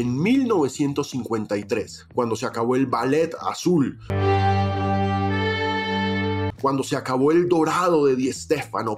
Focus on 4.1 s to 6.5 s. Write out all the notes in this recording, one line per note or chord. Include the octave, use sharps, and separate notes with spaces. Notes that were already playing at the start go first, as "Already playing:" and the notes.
Already playing: G2 D3 G3
G4
G2 G3 G4
A4
G2 G3